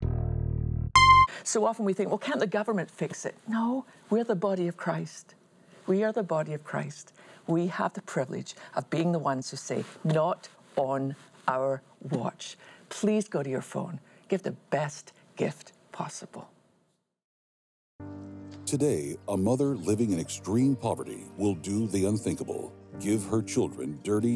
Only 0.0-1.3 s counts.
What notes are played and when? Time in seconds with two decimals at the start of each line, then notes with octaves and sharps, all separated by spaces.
0.02 D#1
0.95 F#1 C6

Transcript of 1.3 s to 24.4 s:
So often we think, well, can't the government fix it? No, we're the body of Christ. We are the body of Christ we have the privilege of being the ones who say, not on our watch. Please go to your phone. Give the best gift possible. Today, a mother living in extreme poverty will do the unthinkable give her children dirty,